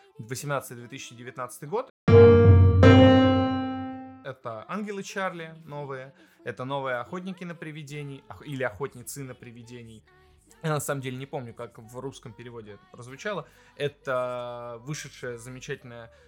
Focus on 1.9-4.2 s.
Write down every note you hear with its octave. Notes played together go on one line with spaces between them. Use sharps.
G2 A#3
F#2
G2 C4